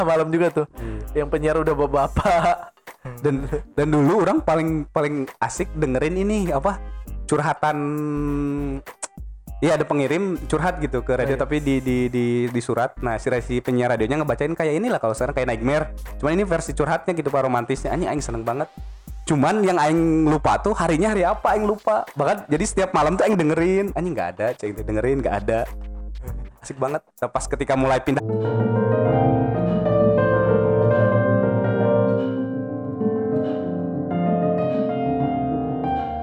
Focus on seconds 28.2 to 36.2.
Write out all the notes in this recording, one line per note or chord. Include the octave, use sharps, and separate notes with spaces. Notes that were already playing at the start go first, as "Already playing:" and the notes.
Already playing: A2
A3 A4
A#2 A#4
A3 A#4
A3 C5
C4 D#5
C2 F5
G5
C2
C2
F3 D#5
A3
A2 D5
A3
A2 C5
F3 A#4
A4
A3 A#4
A2 C5
A#2 D5
C5
G3 D5
C4 C5
G3
A#2 A#4
A#2
A#4
G3
D5
C5
G3
C4
C4
C4
D3
G2
D3
A3
C4
D3 D#5
G2
F3
G2
D3
F3 F5
A3 D#5
D3 D#5
C3 D#5
A3
C3 F5
D2
D2 F5
C3
D#3
D2
D#2 G5
F5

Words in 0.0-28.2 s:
malam juga tuh. Yang penyiar udah bapak-bapak. Dan dan dulu orang paling paling asik dengerin ini apa curhatan Iya ada pengirim curhat gitu ke radio tapi di di di di surat. Nah si si penyiar radionya ngebacain kayak inilah kalau sekarang kayak Nightmare. Cuman ini versi curhatnya gitu pak romantisnya. Anjing aing seneng banget. Cuman yang aing lupa tuh harinya hari apa aing lupa. Bahkan jadi setiap malam tuh aing dengerin. Anjing nggak ada, cek dengerin nggak ada. Asik banget. Nah, pas ketika mulai pindah